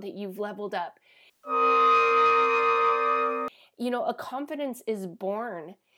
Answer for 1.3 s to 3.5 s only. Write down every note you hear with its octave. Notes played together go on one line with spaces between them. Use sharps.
C4 A#4 D5 D#6